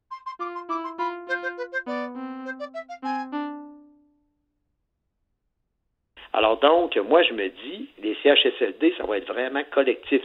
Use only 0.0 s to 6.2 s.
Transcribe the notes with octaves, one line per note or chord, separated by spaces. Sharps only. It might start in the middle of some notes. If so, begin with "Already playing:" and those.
C6
C6
F4 D6
C6
E4 D6
C6
F4 B5
F4 C5
C5
B4
C5
B3 D5
C4
C5
D5
E5
F5
C4 G#5
D4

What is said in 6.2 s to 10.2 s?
Alors donc, moi, je me dis, les CHSLD, ça va être vraiment collectif.